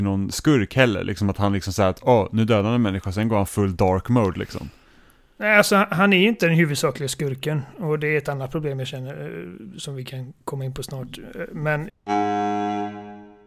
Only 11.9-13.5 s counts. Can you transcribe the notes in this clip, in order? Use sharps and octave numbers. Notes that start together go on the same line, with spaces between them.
G#2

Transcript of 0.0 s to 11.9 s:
någon skurk heller, liksom att han liksom säger att åh, nu dödar han en människa, sen går han full dark mode liksom. nej, alltså han- är inte den huvudsakliga skurken. Och det är ett annat problem jag känner, eh, som vi kan komma in på snart. Eh, Men